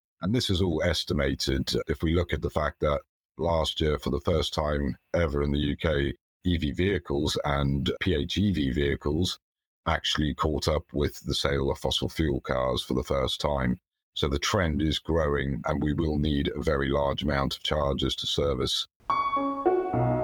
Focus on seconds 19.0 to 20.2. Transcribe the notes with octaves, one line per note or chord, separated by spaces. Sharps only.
C#6
C#4
F#4
B1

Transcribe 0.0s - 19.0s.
And this is all estimated if we look at the fact that last year, for the first time ever in the UK, EV vehicles and PHEV vehicles actually caught up with the sale of fossil fuel cars for the first time. So the trend is growing, and we will need a very large amount of chargers to service